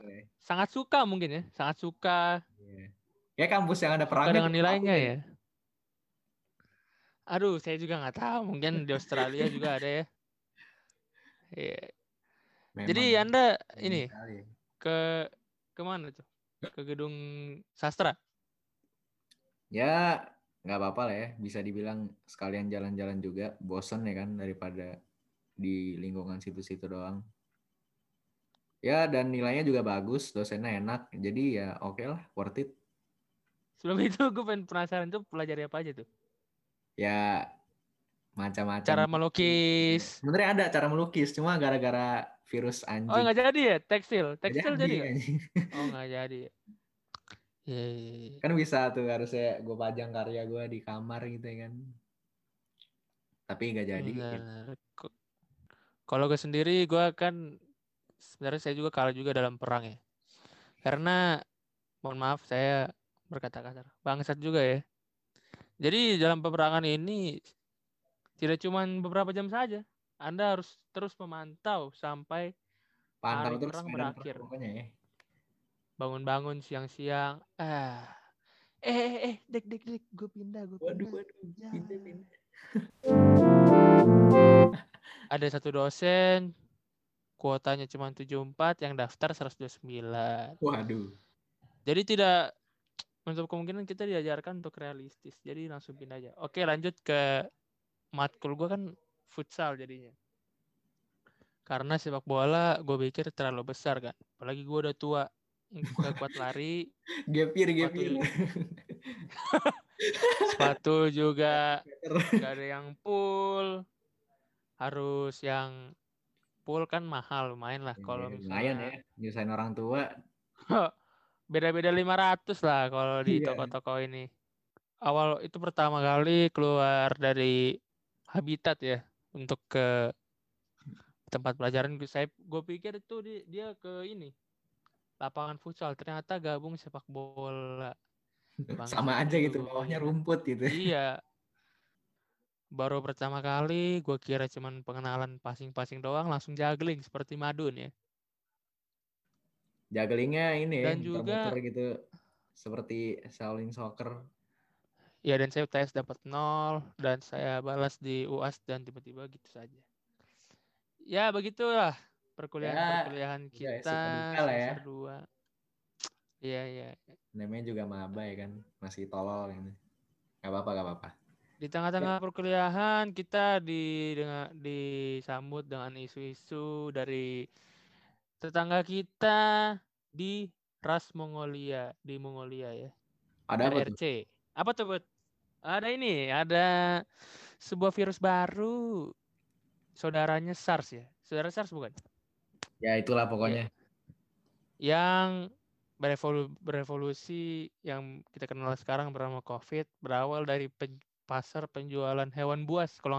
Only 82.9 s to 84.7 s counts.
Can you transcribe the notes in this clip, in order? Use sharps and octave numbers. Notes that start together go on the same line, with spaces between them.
G2 D3 A3 C4
C3 F3 A#3 E4
E3 G3 D4 F4 A4
A#2 F3 A3
A2 F3 C4 G4 C5